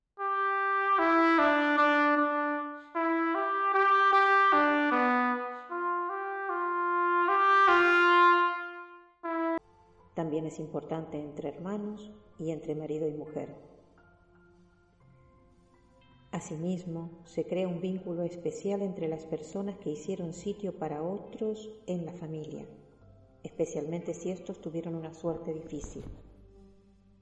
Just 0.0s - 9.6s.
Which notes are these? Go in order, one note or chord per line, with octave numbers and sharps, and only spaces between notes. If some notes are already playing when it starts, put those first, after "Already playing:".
G4
E4
D4
D4
D4
E4
G4
G4
G4
D4
B3
F4
G4
F4
G4
F4
E4